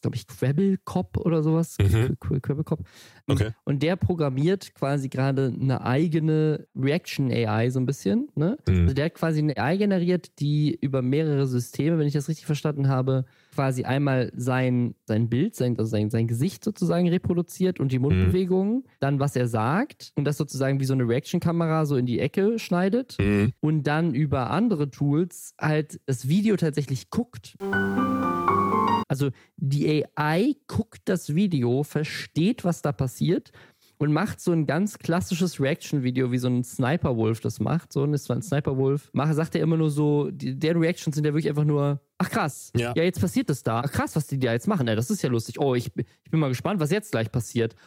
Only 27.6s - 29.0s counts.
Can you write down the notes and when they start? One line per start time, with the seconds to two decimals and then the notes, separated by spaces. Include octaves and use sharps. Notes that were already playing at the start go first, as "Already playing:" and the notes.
Already playing: G3
27.72 G2 F#6
27.97 C4 D6
28.22 F3 D6
28.48 G2 C#6
28.72 A3 C6
28.88 A#5